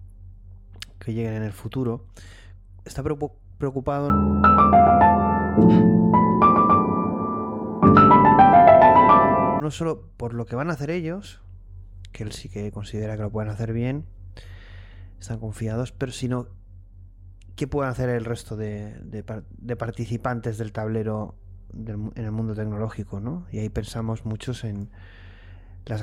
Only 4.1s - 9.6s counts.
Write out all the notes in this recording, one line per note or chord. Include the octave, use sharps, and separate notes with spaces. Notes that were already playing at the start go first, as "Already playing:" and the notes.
Already playing: E1 D3 E6
E6
D6
F5
F5
A5
B1 A2 F3
B5
D6
D6
D6
A1 G2 D3 G3 D6
E6
B5
A5
G5
F5
E5
A5
B5
D6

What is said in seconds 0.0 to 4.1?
que lleguen en el futuro. Está preocupado